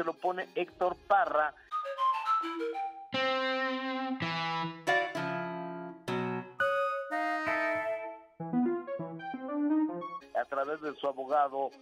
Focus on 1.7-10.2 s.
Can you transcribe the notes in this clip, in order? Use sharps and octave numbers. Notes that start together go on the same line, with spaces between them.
D#6
C#5
C6
A5
E6
E4
A#4
G5
C4
E3
E4 F#4 D5 F5
C#3 F3 E4
B2 F#3
C#5 D#6 F#6
D#4 F5
E4 A4 E5
E3
B3
F4
C#5
E3
G5
C4
D4
D#4
F3
C#6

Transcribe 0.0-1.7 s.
lo pone Héctor Parra